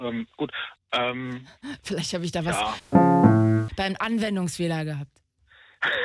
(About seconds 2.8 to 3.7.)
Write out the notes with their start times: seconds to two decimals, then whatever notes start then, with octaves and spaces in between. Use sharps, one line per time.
2.92 C#3 F3
3.24 A2